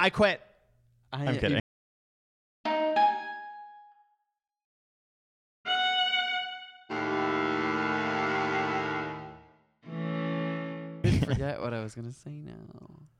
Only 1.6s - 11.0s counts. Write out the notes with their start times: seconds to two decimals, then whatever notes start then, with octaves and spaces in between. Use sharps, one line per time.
2.65 D#4
2.96 G#5
5.66 F#5
6.90 D#2 A2
9.87 E3 A3 C#4